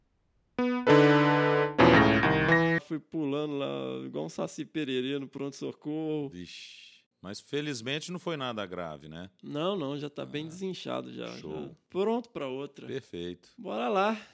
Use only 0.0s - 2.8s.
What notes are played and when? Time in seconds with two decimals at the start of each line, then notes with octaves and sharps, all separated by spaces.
0.59 B3
0.87 D3 D4 D#4 A4 B4
1.78 E2 B2 E3 F3 C#4
1.93 C#2 A2 C#3 A#6
2.23 C2 D#3
2.48 E3 A#6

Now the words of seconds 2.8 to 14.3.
Fui pulando lá, igual um saci pererê no pronto-socorro. Vixe. Mas felizmente não foi nada grave, né? Não, não, já tá bem desinchado já. show. já. Pronto para outra. Perfeito. Bora lá.